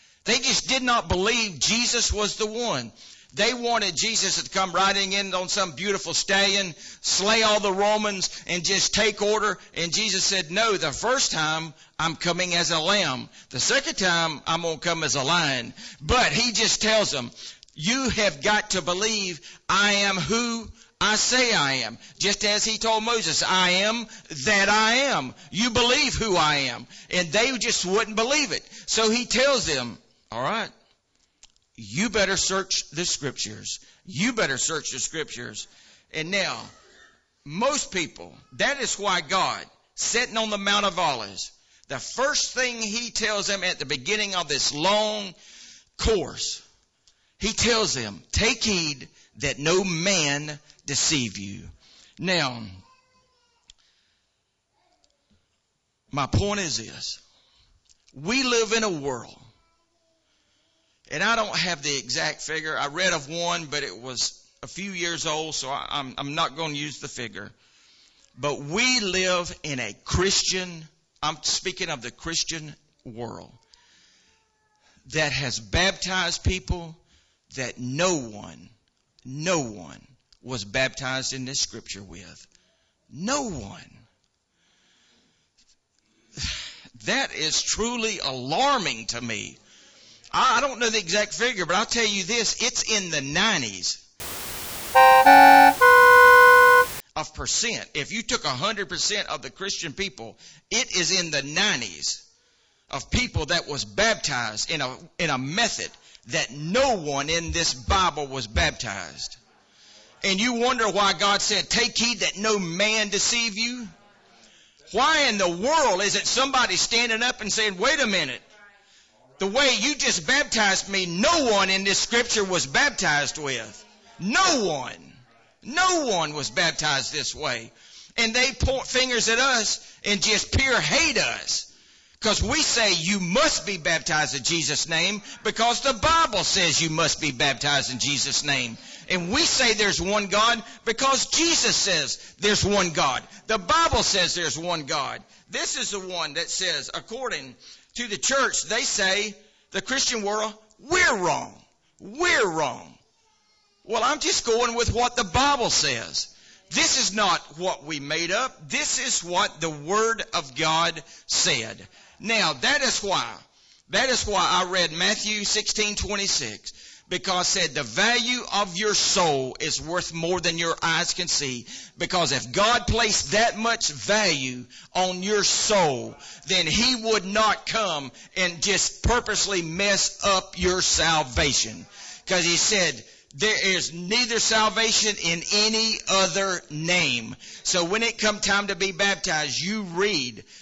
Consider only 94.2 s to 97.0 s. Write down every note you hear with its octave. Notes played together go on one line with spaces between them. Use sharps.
C5 G5 A#5
C#4 F#5 G5 A5
B4 C6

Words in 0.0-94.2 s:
They just did not believe Jesus was the one. They wanted Jesus to come riding in on some beautiful stallion, slay all the Romans, and just take order. And Jesus said, no, the first time I'm coming as a lamb. The second time I'm going to come as a lion. But he just tells them, you have got to believe I am who I say I am. Just as he told Moses, I am that I am. You believe who I am. And they just wouldn't believe it. So he tells them, all right, you better search the scriptures. You better search the scriptures. And now, most people, that is why God, sitting on the Mount of Olives, the first thing he tells them at the beginning of this long course, he tells them, take heed that no man deceive you. Now, my point is this. We live in a world, and I don't have the exact figure. I read of one, but it was a few years old, so I, I'm, I'm not going to use the figure. But we live in a Christian, I'm speaking of the Christian world, that has baptized people that no one, no one was baptized in this scripture with. No one. That is truly alarming to me. I don't know the exact figure, but I'll tell you this, it's in the 90s